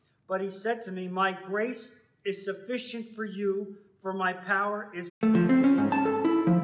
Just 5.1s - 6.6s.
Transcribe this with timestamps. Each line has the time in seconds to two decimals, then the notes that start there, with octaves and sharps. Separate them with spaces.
5.23 A3
5.35 F3
5.49 C4
5.64 C#4
5.78 G#2
5.92 A5
6.05 A4
6.25 E4
6.47 F3